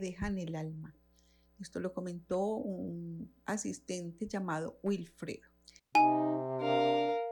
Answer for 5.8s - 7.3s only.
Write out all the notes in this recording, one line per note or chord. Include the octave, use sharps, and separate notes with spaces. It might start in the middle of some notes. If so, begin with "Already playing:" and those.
C3 D#4 G#5
D4 A#4 F5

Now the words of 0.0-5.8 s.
dejan el alma. Esto lo comentó un asistente llamado Wilfredo